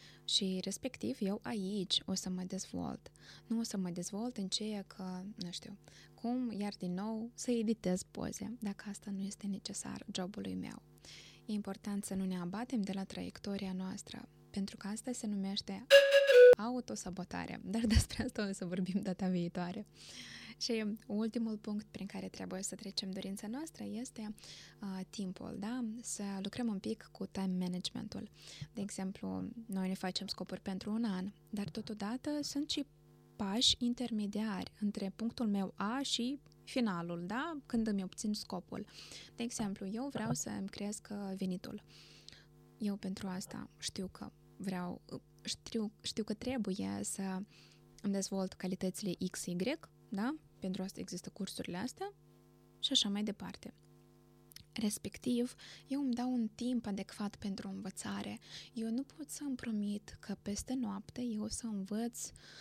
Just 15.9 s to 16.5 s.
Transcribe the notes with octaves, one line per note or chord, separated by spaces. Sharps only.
C#5
C#5
C#5
B4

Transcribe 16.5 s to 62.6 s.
autosabotare, dar despre asta o să vorbim data viitoare. Și ultimul punct prin care trebuie să trecem dorința noastră este uh, timpul, da? Să lucrăm un pic cu time managementul. De exemplu, noi ne facem scopuri pentru un an, dar totodată sunt și pași intermediari între punctul meu A și finalul, da? Când îmi obțin scopul. De exemplu, eu vreau să îmi cresc venitul. Eu pentru asta știu că vreau, știu, știu că trebuie să îmi dezvolt calitățile XY, da? Pentru asta există cursurile astea și așa mai departe. Respectiv, eu îmi dau un timp adecvat pentru învățare. Eu nu pot să îmi promit că peste noapte eu o să învăț